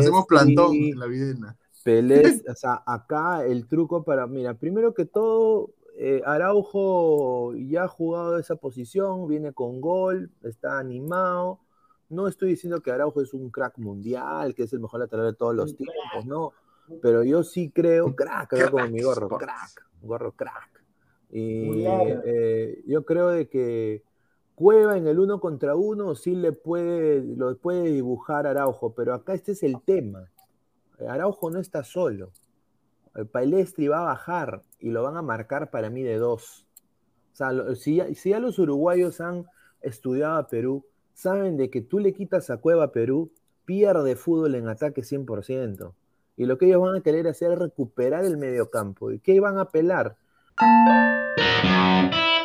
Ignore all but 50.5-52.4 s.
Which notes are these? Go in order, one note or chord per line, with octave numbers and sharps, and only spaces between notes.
A#3 A5 F6
C5 D5
A#4 F#5
F#2
E4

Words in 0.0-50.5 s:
Hacemos plantón en la videna. Pelé, o sea, acá el truco para, mira, primero que todo, eh, Araujo ya ha jugado esa posición, viene con gol, está animado. No estoy diciendo que Araujo es un crack mundial, que es el mejor lateral de todos los tiempos, no. Pero yo sí creo, crack, acá como mi gorro, Crack. gorro crack. Y eh, yo creo de que Cueva en el uno contra uno sí le puede, lo puede dibujar Araujo, pero acá este es el tema. Araujo no está solo. El Palestri va a bajar y lo van a marcar para mí de dos. O sea, lo- si, ya, si ya los uruguayos han estudiado a Perú, saben de que tú le quitas a Cueva Perú, pierde fútbol en ataque 100%. Y lo que ellos van a querer hacer es recuperar el mediocampo. ¿Y qué van a apelar?